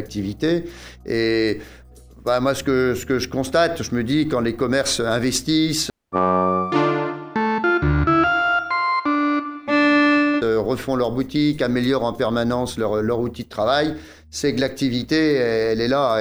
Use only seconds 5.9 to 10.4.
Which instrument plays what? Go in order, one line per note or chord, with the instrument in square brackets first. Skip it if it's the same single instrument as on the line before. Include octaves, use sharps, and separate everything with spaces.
[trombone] F#2 [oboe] D6
[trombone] D3 [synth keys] D4 D#4 F4
[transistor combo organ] A3
F4
D2
E4
F5
C6
D4
[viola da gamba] D4